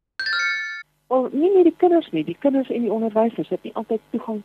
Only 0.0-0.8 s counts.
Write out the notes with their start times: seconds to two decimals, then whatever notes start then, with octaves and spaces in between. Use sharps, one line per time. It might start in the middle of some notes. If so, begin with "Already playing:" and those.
0.19 G6
0.26 A6
0.33 F6
0.39 C#7